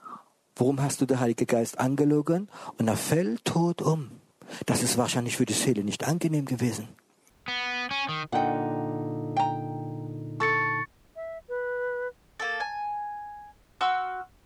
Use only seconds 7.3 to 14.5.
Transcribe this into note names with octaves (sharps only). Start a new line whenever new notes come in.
B3
C#4
D#3
A#2 D3 D#4 F#5 G5
G5 A#5
A4 C#6 A6 C#7
E5
B4
A#3 A4
G#5
F#4 C6 E6 F6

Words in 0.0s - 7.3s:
Warum hast du den Heiligen Geist angelogen? Und er fällt tot um. Das ist wahrscheinlich für die Seele nicht angenehm gewesen.